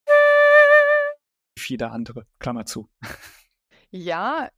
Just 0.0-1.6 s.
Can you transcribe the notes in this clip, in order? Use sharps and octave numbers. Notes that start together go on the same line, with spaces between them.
D5